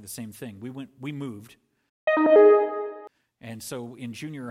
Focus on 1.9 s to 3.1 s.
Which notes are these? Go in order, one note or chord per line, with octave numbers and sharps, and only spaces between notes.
D#5
D#4
D#5
G#4